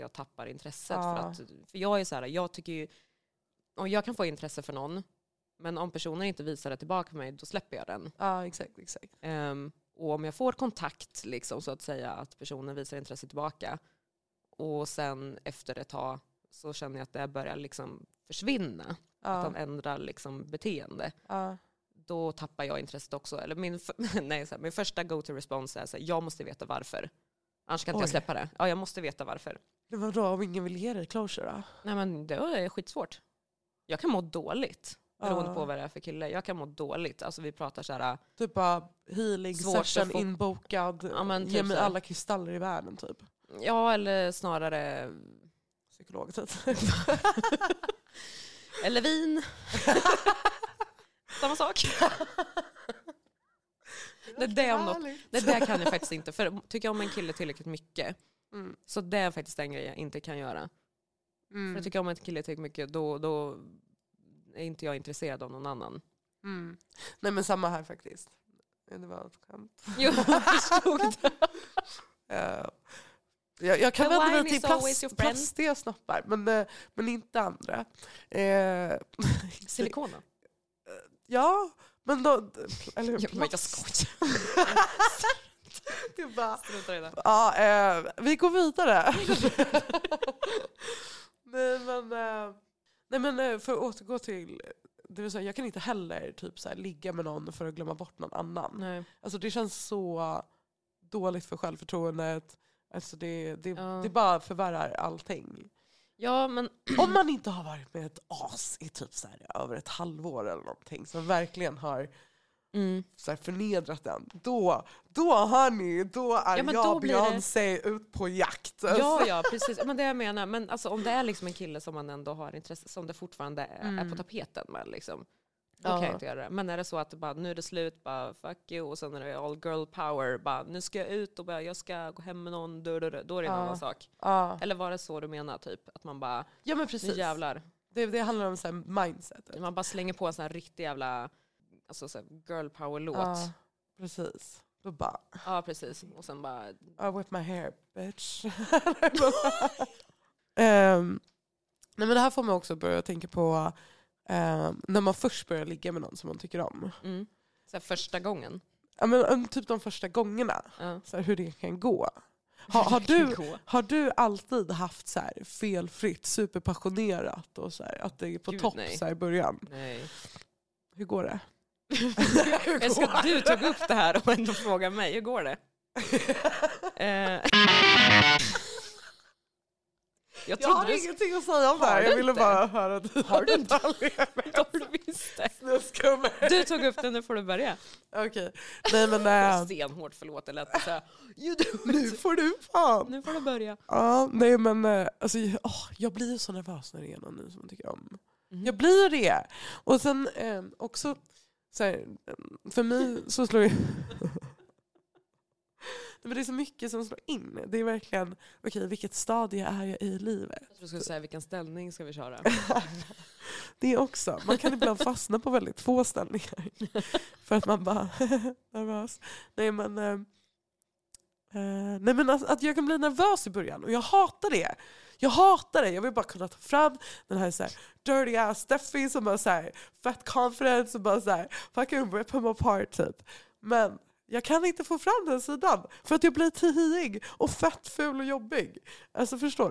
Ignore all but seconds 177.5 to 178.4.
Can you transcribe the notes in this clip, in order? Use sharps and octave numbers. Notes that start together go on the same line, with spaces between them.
G#3
F#3 G#4
E4 G4
G#3 B3
G#2
D3 F#5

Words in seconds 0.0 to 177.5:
jag tappar intresset. Ja. För, att, för jag är så här, jag tycker ju, och jag kan få intresse för någon, men om personen inte visar det tillbaka för mig, då släpper jag den. Ja, exakt, exakt. Ehm, och om jag får kontakt, liksom, så att säga, att personen visar intresse tillbaka och sen efter ett tag så känner jag att det börjar liksom försvinna, att Ja, de ändrar liksom beteende, ja, då tappar jag intresset också. Eller min, nej, så här, min första go-to-respons är att jag måste veta varför. Annars kan inte Oj. jag släppa det. Ja, jag måste veta varför. det var då om ingen vill ge dig closure då? Nej, men det är skitsvårt. Jag kan må dåligt beroende på vad det är för kille. Jag kan må dåligt. Alltså vi pratar så här, Typ bara healing Svårt session få- inbokad, Ja, men ge typ mig så. alla kristaller i världen typ. ja eller snarare, Psykolog typ. eller vin. Samma sak. Nej, det, om något, Härligt. det där kan jag faktiskt inte. För tycker jag om en kille tillräckligt mycket, Mm. så det är faktiskt en grej jag inte kan göra. För Mm. jag tycker om en kille tillräckligt mycket, då, då är inte jag intresserad av någon annan. Mm. Nej men samma här faktiskt. Ja, Det var ett skämt. Jo, jag förstod det. Eh, jag, jag kan vända mig till plast, plastiga snoppar men, eh, men inte andra. Eh, Silikona. ja, men då... Eller, Ja, men jag skojar. är bara, i det. ja, eh, vi går vidare. nej men, eh, nej, men eh, för att återgå till det vill säga, jag kan inte heller typ så här, ligga med någon för att glömma bort någon annan. Nej. Alltså det känns så dåligt för självförtroendet. Alltså det, det, Ja. det bara förvärrar allting. Ja, men Om man inte har varit med ett as i typ så här, över ett halvår eller någonting som verkligen har mm. så här, förnedrat den, då, då hörni, då är Ja, jag då blir det- Beyoncé ut på jakt. Alltså. Ja, ja, precis. Men det jag menar, men alltså, om det är liksom en kille som man ändå har intresse som det fortfarande är, är på tapeten med, liksom, då kan Ja. jag inte göra det. Men är det så att bara, nu är det slut, bara fuck you, och sen är det all girl power, bara, nu ska jag ut och bara, jag ska gå hem med någon, då, är det en Ja. annan sak. Ja. Eller var det så du menar, typ? Att man bara, ja men nu precis. jävlar. Det, det handlar om så här, mindset. Man bara slänger på en sån här riktig jävla alltså, så girl power-låt. Ja, Ja. precis. Då bara, precis. Och sen bara, I whip my hair bitch. Ehm, nej men det här får mig också börja tänka på ehm, när man först börjar ligga med någon som man tycker om. mm. så här, första gången. Ja, men, um, typ de första gångerna, Ja. så här, hur det kan gå. Har, har, du, har du alltid haft så här, felfritt, superpassionerat och så här, att det är på Gud, topp nej. så i början? Nej. Hur går det? Jag älskar att du tog upp det här och ändå frågar mig, hur går det?